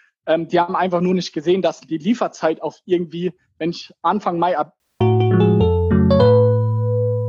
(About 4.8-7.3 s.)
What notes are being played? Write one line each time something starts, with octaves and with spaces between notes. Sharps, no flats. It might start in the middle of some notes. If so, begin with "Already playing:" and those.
A2 F#4
F#4
F3 G#3
G#4
F2 A4
C#3 F#3 A3
C#5
A2 B4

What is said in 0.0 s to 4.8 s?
ähm, die haben einfach nur nicht gesehen, dass die Lieferzeit auf irgendwie, wenn ich Anfang Mai